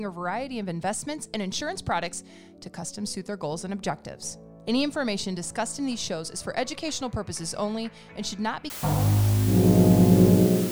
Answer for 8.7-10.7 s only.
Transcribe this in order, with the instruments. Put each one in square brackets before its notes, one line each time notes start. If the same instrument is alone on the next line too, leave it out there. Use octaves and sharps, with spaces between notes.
[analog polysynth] G#1
[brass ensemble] B1 G#2 F3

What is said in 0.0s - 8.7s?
a variety of investments and insurance products to custom suit their goals and objectives. Any information discussed in these shows is for educational purposes only and should not be